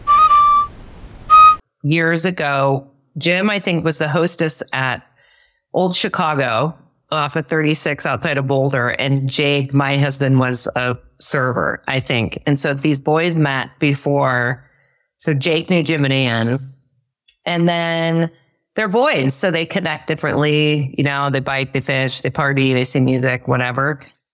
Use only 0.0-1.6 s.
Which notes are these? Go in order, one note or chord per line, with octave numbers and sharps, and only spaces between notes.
D6
D#6
D6
D#6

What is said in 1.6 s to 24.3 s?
years ago jim i think was the hostess at old chicago off of 36 outside of Boulder. And Jake, my husband, was a server, I think. And so these boys met before. So Jake knew Jim and Ann. And then they're boys. So they connect differently. You know, they bike, they fish, they party, they see music, whatever.